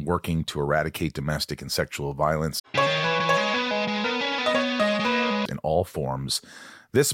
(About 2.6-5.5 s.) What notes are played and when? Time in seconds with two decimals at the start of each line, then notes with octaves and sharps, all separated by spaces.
2.75 C#3 C#5
2.87 D#3
3.03 E3 B4
3.20 E3
3.29 C#5
3.37 G#3
3.54 B3 B4
3.71 G#3
3.87 G#3
4.04 B3 A#4
4.21 C#4
4.38 B3
4.46 D#5
4.55 B3 C#5
4.80 G#3 D#5
5.00 G#3
5.05 A#3 B4
5.30 G#3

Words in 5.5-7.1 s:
in all forms. This